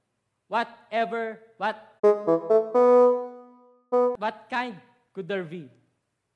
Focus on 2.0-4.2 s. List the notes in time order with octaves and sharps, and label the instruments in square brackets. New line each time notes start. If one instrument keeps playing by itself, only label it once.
[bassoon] G#3
E3
A3
B3
B3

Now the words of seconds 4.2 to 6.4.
what kind could there be?